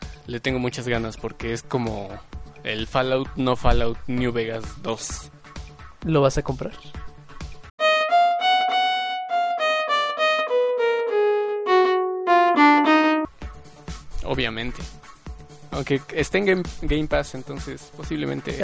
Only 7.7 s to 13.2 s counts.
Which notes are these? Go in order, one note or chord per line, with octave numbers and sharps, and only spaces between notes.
D#5
F5
F#5
F#5
F5
D#5
D5
D#5
B4
A#4
G#4
F#4
F4
D4
D#4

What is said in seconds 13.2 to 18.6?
Obviamente. Aunque esté en Game, Pass, entonces posiblemente...